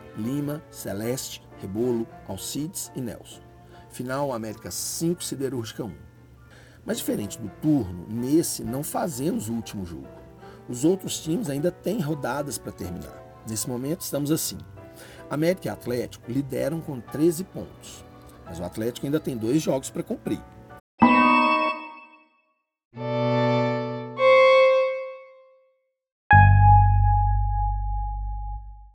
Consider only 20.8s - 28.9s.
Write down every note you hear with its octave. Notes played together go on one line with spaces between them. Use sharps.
A#3 B3 D#4 B5 C#6 E7
B2 A4 D5
C5 C#6
G1 G#5